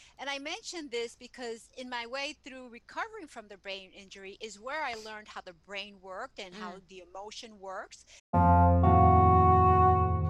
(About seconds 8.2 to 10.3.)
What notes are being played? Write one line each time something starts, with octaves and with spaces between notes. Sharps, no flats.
F2 F3
D#2 A2 F#4 F5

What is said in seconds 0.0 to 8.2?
And i mentioned this because in my way through recovering from the brain injury is where i learned how the brain worked and mm. how the emotion works